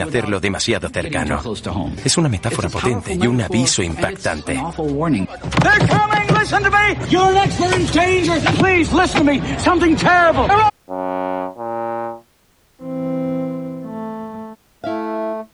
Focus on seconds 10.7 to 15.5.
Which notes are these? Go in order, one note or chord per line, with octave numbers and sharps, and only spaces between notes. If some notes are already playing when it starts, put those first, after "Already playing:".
F#2
A#2
E3 C4
A3
A3 E4 E5 F5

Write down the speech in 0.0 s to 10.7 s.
hacerlo demasiado cercano. Es una metáfora potente y un aviso impactante.